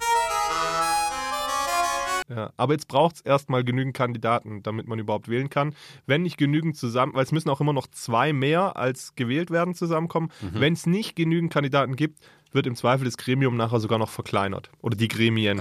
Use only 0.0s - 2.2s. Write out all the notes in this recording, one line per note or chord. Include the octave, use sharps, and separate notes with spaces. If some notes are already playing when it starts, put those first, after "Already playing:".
A#4
E5
G#4
E3
G#5
C4
D5
C#4
F4
C#4
F#4